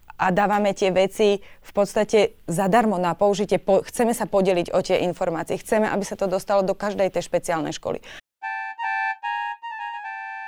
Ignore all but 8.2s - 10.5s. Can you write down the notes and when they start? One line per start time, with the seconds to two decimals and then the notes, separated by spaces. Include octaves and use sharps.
8.43 G5 A5
8.79 A#5
8.83 G5 A5
9.23 G#5 A#5
9.63 A#5
9.71 A5
9.78 G#5 A#5
9.93 G#5
10.04 G5 A5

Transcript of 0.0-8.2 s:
a dávame tie veci v podstate zadarmo na použitie. Po, chceme sa podeliť o tie informácie. Chceme, aby sa to dostalo do každej tej špeciálnej školy.